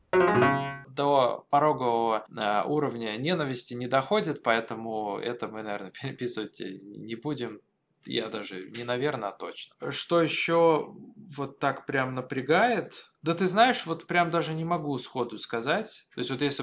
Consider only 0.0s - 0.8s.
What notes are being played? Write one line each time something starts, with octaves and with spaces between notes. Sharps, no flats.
F#3
F3
G#3
B2
C#3